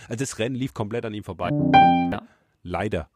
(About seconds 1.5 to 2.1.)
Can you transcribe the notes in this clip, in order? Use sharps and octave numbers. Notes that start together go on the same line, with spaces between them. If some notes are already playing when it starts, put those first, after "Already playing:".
Already playing: D3
F2
G5
F2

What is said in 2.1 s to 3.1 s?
Ja. Leider.